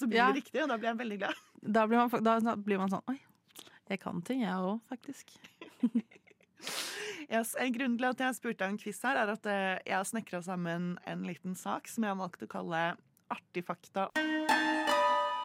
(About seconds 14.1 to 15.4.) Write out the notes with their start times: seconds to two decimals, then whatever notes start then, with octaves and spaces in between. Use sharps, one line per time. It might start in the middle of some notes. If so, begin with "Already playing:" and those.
14.16 D#4
14.49 D#4 F4 G#5 A5
14.87 D5 B5 D#6